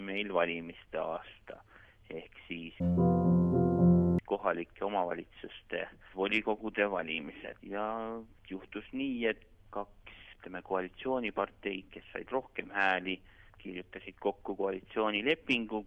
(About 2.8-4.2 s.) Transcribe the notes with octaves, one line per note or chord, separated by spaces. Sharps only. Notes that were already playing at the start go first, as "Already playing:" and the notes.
Already playing: F2
C3 F3 B3 F4
F2
C3 F3 B3 F4
F2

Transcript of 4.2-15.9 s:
kohalike omavalitsuste volikogude valimised. Ja juhtus nii, et kaks, ütleme, koalitsiooniparteid, kes said rohkem hääli, kirjutasid kokku koalitsioonilepingu,